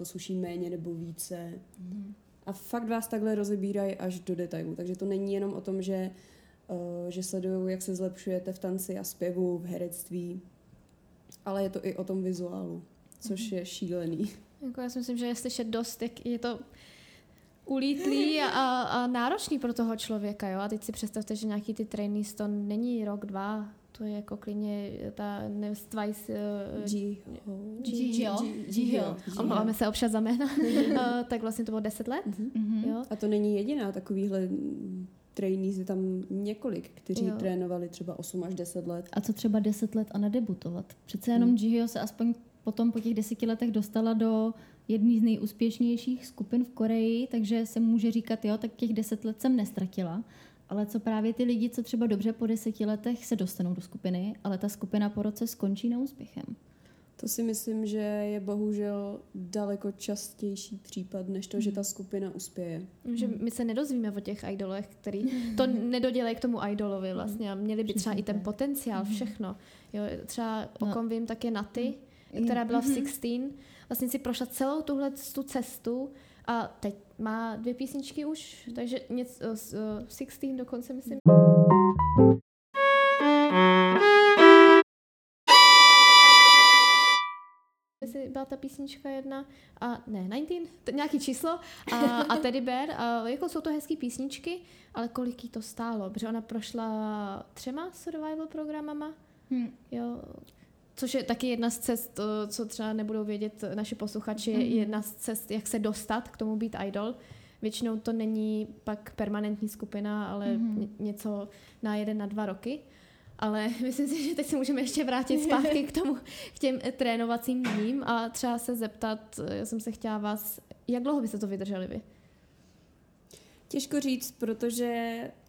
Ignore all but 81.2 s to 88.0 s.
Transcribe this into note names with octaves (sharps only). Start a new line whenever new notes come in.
D#3 E3 F#3 G#4 C5 D#5
G3 F#4 A#5 C6
D#2 B5
A2 F#3 C4 G4 A4
C#5
D4
F#3
G#4
E4 G4
B5 D6